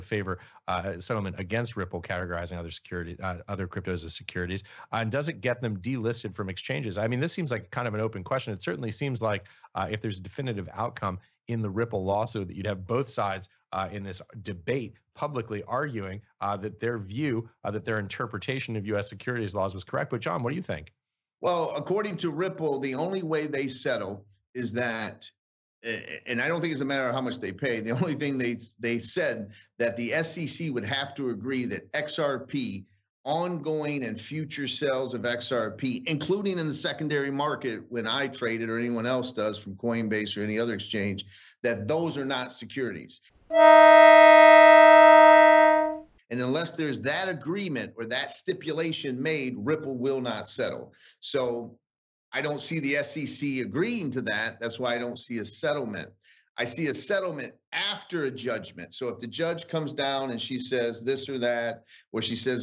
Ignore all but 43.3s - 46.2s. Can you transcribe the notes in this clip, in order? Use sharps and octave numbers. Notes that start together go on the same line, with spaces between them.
D#4 E5